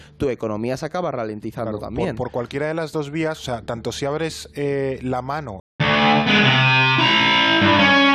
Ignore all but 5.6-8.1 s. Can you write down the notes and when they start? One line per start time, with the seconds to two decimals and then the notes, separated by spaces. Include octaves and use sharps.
5.80 D2
6.27 G#3 B3
6.43 C3
6.98 E4 A#5
7.61 G2
7.78 C#4